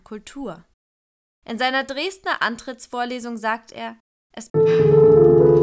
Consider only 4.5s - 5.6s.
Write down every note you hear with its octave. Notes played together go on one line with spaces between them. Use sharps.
E3 A4
D2 G#4
A4
D2 G#4
F4
C3 G#4
B4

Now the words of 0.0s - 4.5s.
Kultur. In seiner Dresdner Antrittsvorlesung sagt er, es